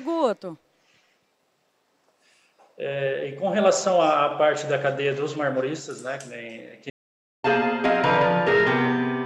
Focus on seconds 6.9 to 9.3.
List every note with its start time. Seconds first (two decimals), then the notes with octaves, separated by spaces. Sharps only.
7.44 A#3 G#4 C5 F5 A5
7.84 F#3 C4 G#4 D#5 F5
8.03 D3 F3 B4 A#5
8.21 F3
8.46 A2 G#4 A#4
8.66 C3 B3 G5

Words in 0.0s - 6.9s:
Guto. É, e com relação à parte da cadeia dos marmoristas, né, que nem, que